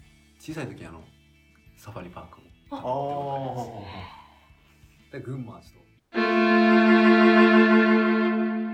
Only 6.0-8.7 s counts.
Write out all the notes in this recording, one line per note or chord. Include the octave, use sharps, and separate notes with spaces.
A3 F4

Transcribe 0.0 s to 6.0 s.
す。小さい時あのサファリパークもあで群馬はちょっと